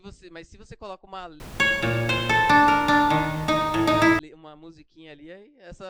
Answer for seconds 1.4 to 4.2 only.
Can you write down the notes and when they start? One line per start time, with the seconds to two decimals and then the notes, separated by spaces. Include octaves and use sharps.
1.60 C#5
1.82 A#2
2.09 C5
2.29 A4
2.49 D4
2.68 A#4
2.88 D4
3.10 D#3
3.48 D#4
3.74 A2
3.87 D#4
4.02 E4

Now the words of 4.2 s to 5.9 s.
uma musiquinha ali, essa